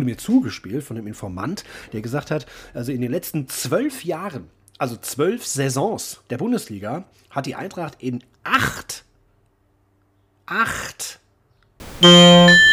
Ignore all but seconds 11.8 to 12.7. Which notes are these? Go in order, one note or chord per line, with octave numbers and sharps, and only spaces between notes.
F3 G7
A6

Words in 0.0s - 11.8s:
mir zugespielt von einem Informant, der gesagt hat, also in den letzten zwölf Jahren, also zwölf Saisons der Bundesliga, hat die Eintracht in acht, acht